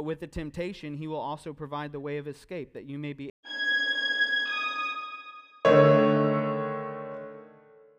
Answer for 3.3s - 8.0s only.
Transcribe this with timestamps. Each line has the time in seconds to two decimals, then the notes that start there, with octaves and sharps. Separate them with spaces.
3.48 G#6
4.51 D#6
5.65 D3 D#3 A3 C#5